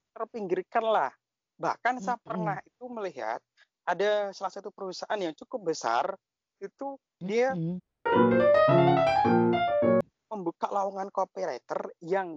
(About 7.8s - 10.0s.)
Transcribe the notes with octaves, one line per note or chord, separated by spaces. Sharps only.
A#4
A#2 F#3 B4
C5
D5
D#5
C#3 F3 E5
F5
F#5
E5
G5
G#5
A#2 F3 G5
F5
D5
A#2 F#3 C#5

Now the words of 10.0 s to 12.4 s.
membuka lowongan copywriter yang